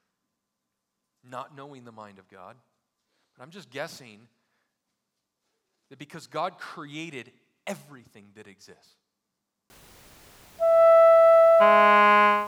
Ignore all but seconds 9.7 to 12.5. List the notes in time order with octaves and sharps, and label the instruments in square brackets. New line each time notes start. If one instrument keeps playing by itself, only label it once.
[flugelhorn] E5
[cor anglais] G#3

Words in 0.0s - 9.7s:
not knowing the mind of God, but I'm just guessing that because God created everything that exists.